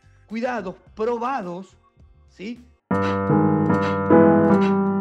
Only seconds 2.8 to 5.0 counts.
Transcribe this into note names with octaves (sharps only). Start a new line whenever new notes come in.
G2
D#3 G#3
G2
E3 G#3 B3 E4
G3